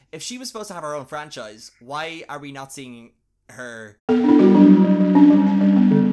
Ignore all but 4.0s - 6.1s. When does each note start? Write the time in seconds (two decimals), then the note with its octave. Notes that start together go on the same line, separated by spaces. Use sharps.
4.09 B3 A4
4.24 D4 E4
4.39 G3 F#4
4.55 F#3 D4
4.69 F#3
4.84 F#3
5.00 F#3
5.15 C#4 D4
5.30 G3
5.46 C#4
5.61 G3
5.76 B3
5.91 D3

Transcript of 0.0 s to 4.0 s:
if she was supposed to have her own franchise, why are we not seeing her?